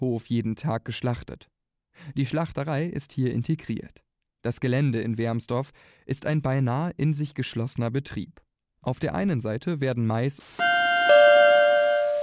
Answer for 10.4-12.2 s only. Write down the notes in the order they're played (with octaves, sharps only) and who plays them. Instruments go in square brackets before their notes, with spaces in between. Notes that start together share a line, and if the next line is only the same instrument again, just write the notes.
[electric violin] F5 G6
[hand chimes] D5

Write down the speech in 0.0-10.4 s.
Hof jeden Tag geschlachtet. Die Schlachterei ist hier integriert. Das Gelände in Wermsdorf ist ein beinahe in sich geschlossener Betrieb. Auf der einen Seite werden Mais